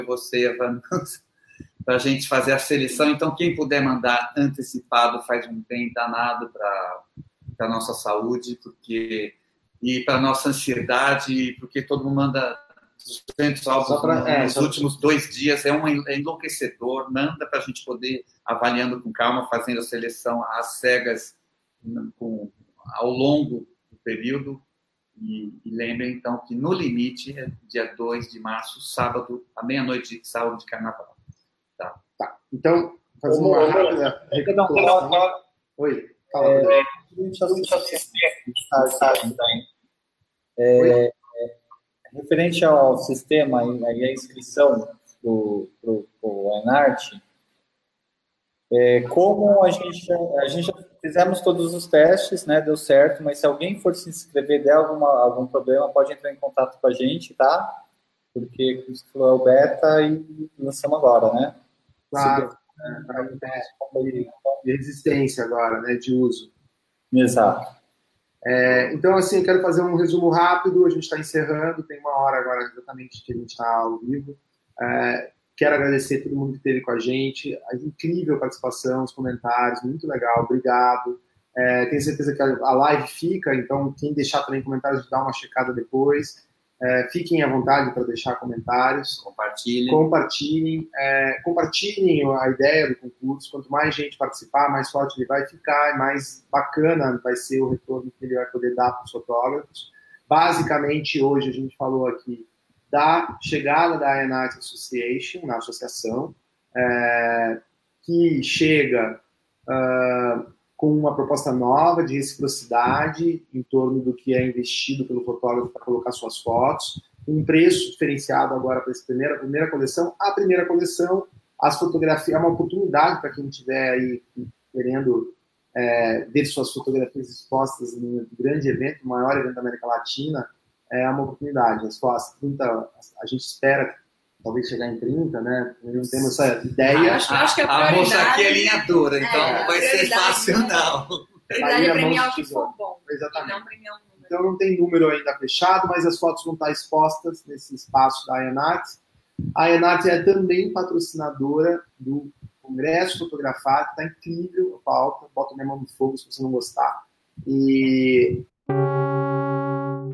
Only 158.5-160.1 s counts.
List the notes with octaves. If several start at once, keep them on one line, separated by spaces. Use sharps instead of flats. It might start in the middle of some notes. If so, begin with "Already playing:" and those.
C#3 C#4 G4